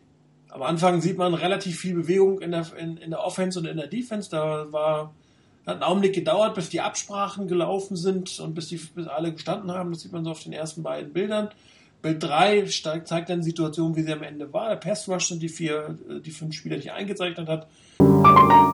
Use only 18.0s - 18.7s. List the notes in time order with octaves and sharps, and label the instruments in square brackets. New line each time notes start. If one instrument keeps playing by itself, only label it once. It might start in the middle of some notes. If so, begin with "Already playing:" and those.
Already playing: [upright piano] F#2 D3 G3
D6
C6
A#5